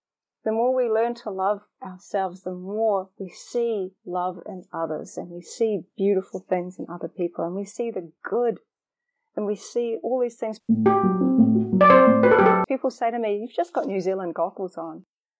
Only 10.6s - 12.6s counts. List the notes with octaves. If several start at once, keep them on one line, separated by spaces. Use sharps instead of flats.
A2
F#4 G4
F#3
C4
A2
F#4
F#3
D5
C4 C5
A2
F#4 B4
A4
F#3 G4
A4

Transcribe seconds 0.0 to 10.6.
The more we learn to love ourselves, the more we see love in others and we see beautiful things in other people and we see the good and we see all these things.